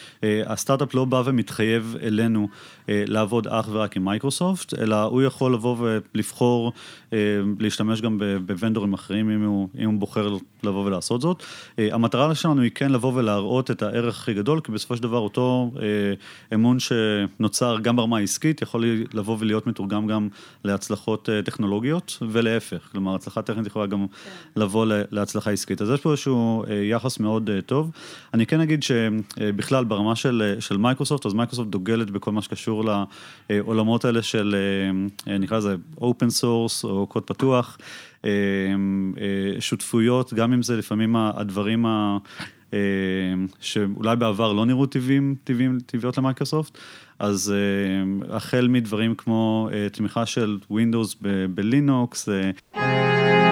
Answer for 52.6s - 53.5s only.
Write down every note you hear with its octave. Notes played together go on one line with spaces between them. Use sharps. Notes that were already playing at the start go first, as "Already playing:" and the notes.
C3 F3 G#3 G#4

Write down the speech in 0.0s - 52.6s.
אה, הסטארט-אפ לא בא ומתחייב אלינו אה, לעבוד אך ורק עם מייקרוסופט, אלא הוא יכול לבוא ולבחור להשתמש גם ב vendor ים אחרים אם הוא, אם הוא בוחר לבוא ולעשות זאת. המטרה שלנו היא כן לבוא ולהראות את הערך הכי גדול, כי בסופו של דבר אותו אמון שנוצר גם ברמה העסקית, יכול לבוא ולהיות מתורגם גם להצלחות טכנולוגיות. ולהפך, כלומר הצלחה טכנית יכולה גם כן. לבוא להצלחה עסקית. אז יש פה איזשהו אה, יחס מאוד אה, טוב. אני כן אגיד שבכלל ברמה של, של מייקרוסופט, אז מייקרוסופט דוגלת בכל מה שקשור לעולמות האלה של אה, נקרא לזה open source או קוד פתוח, שותפויות, גם אם זה לפעמים הדברים ה... שאולי בעבר לא נראו טבעים, טבעים, טבעיות למייקרוסופט, אז אה, החל מדברים כמו אה, תמיכה של Windows בלינוקס,